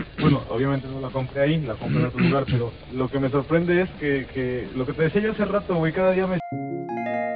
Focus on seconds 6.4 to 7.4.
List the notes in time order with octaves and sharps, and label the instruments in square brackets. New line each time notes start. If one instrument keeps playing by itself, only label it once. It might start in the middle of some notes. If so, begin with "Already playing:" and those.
Already playing: [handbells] F5
[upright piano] C#3
F3
[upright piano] A#2 [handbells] G#5
[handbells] F5
[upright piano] A#3 [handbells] D#5
[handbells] F5